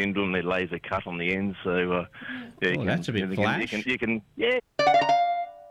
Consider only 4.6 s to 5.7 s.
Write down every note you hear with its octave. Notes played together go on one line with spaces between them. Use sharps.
D5
F#5
F5
A#5
F5